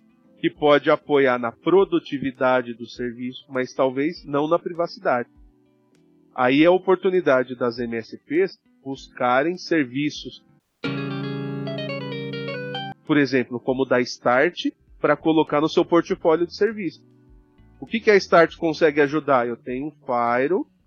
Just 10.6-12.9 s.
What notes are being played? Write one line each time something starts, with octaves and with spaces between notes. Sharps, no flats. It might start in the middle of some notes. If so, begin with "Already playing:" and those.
C#3 E3 G3 C#4 A#4
G#4
G4
G#4
E5
D#5
C#5
B4
A#4
A#4
C#5
B4
G5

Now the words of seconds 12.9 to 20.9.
por exemplo, como da Start, para colocar no seu portfólio de serviço. O que, que a Start consegue ajudar? Eu tenho um Firewall